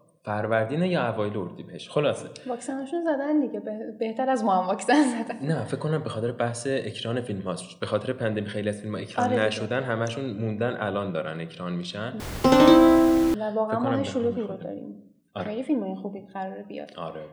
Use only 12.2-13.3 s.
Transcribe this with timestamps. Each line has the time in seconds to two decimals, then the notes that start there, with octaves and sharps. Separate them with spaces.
12.44 C4
12.52 D4
12.60 D#4
12.67 E4